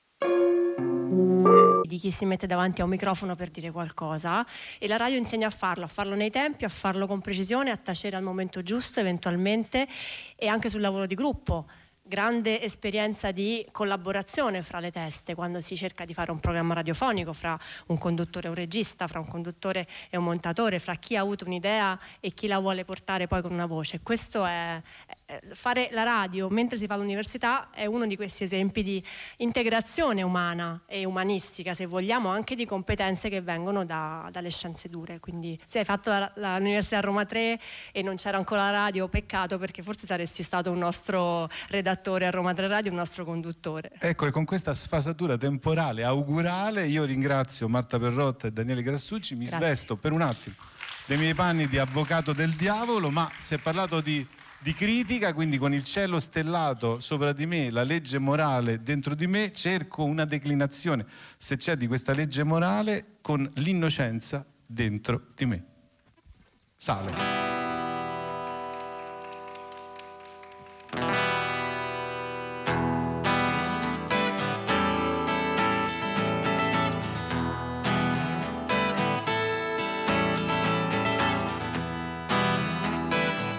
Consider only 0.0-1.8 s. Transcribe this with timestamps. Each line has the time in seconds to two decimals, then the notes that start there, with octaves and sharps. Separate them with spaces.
0.22 F4 C#5
0.78 C3
1.11 F#3
1.45 G#4 A#4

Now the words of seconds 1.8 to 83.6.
di chi si mette davanti a un microfono per dire qualcosa e la radio insegna a farlo, a farlo nei tempi, a farlo con precisione, a tacere al momento giusto eventualmente e anche sul lavoro di gruppo grande esperienza di collaborazione fra le teste quando si cerca di fare un programma radiofonico fra un conduttore e un regista, fra un conduttore e un montatore, fra chi ha avuto un'idea e chi la vuole portare poi con una voce. Questo è, fare la radio mentre si fa l'università è uno di questi esempi di integrazione umana e umanistica, se vogliamo, anche di competenze che vengono da, dalle scienze dure. Quindi se hai fatto la, la, l'università a Roma 3 e non c'era ancora la radio, peccato perché forse saresti stato un nostro redattore a Roma 3 Radio, un nostro conduttore. Ecco, e con questa sfasatura temporale, augurale, io ringrazio Marta Perrotta e Daniele Grassucci, mi Grazie. svesto per un attimo dei miei panni di avvocato del diavolo, ma si è parlato di di critica, quindi con il cielo stellato sopra di me, la legge morale dentro di me, cerco una declinazione, se c'è di questa legge morale, con l'innocenza dentro di me. Sale.